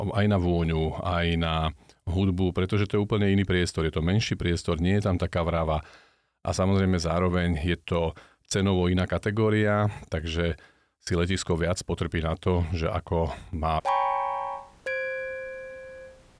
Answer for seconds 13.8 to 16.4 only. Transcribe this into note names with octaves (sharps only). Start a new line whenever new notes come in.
C#5 G5 G#5 A#5 B5 C#6
C5 G#6 D7